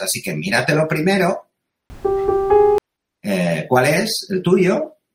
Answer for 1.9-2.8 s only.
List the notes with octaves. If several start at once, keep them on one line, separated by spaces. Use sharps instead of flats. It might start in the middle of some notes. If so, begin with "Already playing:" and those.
G4
G4
G#4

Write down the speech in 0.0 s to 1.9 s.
Así que míratelo primero,